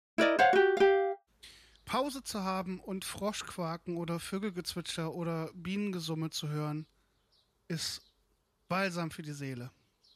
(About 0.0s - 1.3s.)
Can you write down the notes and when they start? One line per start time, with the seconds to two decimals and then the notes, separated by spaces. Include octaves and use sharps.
0.18 E4 A#4 D5 D#5
0.39 C5 C#5 F5 F#5
0.53 F#4 G4
0.77 G4 F5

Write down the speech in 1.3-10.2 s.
Pause zu haben und Froschquaken oder Vögelgezwitscher oder Bienengesumme zu hören, ist balsam für die Seele.